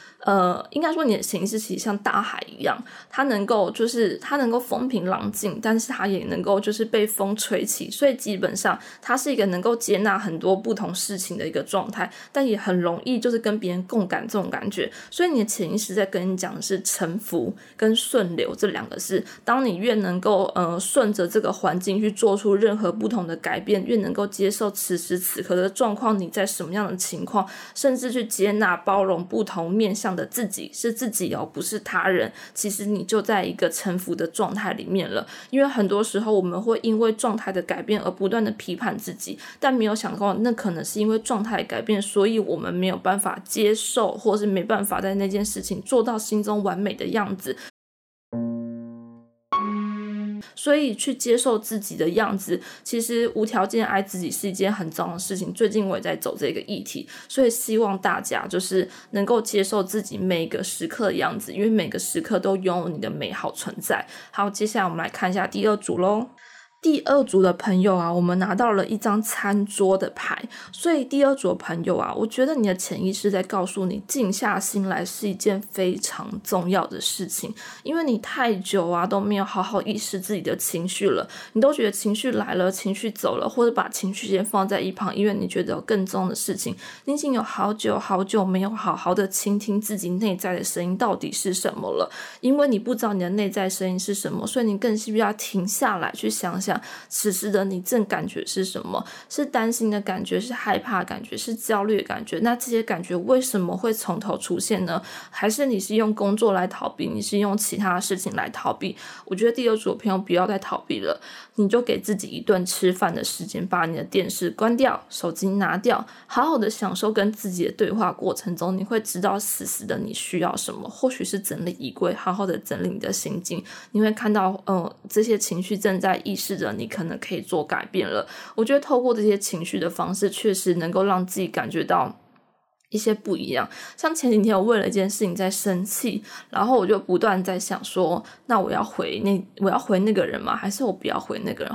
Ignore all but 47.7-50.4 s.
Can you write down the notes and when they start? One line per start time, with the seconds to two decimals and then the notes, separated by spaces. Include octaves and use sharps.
48.33 A#2
49.52 G#3 C#6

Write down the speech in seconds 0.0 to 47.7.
呃，应该说你的潜意识其实像大海一样，它能够就是它能够风平浪静，但是它也能够就是被风吹起，所以基本上它是一个能够接纳很多不同事情的一个状态，但也很容易就是跟别人共感这种感觉。所以你的潜意识在跟你讲的是臣服跟顺流这两个字。当你越能够呃顺着这个环境去做出任何不同的改变，越能够接受此时此刻的状况，你在什么样的情况，甚至去接纳包容不同面向。的自己是自己哦，不是他人。其实你就在一个臣服的状态里面了。因为很多时候我们会因为状态的改变而不断的批判自己，但没有想过那可能是因为状态改变，所以我们没有办法接受，或是没办法在那件事情做到心中完美的样子。